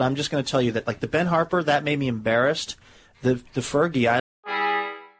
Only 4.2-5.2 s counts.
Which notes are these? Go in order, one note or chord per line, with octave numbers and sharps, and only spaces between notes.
G3 B3 E4 G#4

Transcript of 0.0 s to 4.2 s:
I'm just going to tell you that, like the Ben Harper, that made me embarrassed. The the Fergie, I